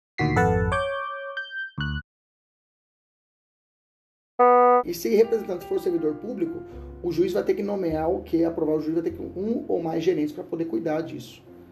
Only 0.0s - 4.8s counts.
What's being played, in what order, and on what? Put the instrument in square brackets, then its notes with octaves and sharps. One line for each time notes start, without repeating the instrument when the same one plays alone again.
[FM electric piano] D2 A#2 D#3 F#4 B6 C7
G#1 F2 A4 B4 F#5 A5
C#5 D6 G6
G6
D2 F#6
[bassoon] B3